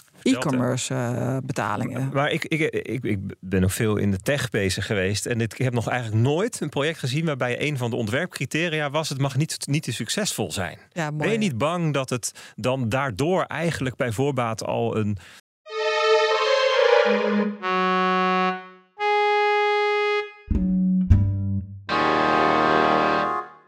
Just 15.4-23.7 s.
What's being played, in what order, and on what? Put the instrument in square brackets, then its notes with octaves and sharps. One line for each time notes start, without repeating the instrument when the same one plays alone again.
[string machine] A4 D#5
C5 C#5 C6
A#4 B4 D5 G#5
G#3
[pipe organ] F#3
G#4
[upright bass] F#3 D4
G2 G3
[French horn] D#2 [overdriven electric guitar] G3 C#4 [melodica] F4 F#4 G#4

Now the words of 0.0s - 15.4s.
E-commerce uh, betalingen. Maar, ik, ik, ik, ik, ben nog veel in de tech bezig geweest. En ik heb nog eigenlijk nooit een project gezien waarbij een van de ontwerpcriteria was: het mag niet, niet te succesvol zijn. Ja, ben je niet bang dat het dan daardoor eigenlijk bij voorbaat al een